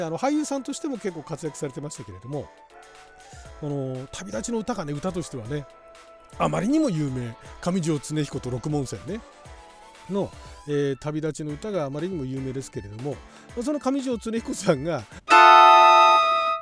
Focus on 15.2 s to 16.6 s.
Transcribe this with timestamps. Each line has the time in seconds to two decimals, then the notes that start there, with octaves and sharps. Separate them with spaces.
15.30 F4 A4 E5 F#5 D#6